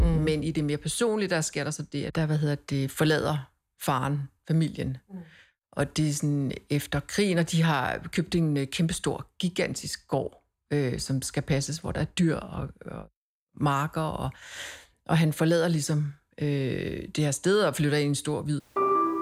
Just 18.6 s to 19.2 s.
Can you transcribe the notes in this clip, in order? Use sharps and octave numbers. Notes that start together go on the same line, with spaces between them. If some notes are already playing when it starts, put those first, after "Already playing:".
G4 D6
E4